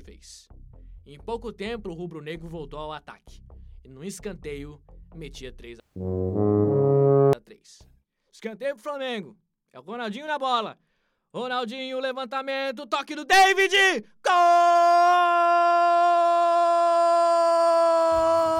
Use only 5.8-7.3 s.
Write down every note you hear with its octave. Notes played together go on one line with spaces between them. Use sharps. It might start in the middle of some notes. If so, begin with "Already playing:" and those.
F#2
G#2
C#3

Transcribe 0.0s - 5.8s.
vez. Em pouco tempo, o rubro-negro voltou ao ataque. E no escanteio, metia 3